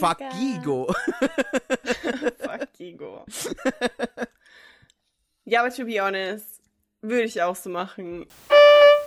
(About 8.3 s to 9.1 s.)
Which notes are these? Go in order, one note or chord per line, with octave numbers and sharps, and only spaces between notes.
D5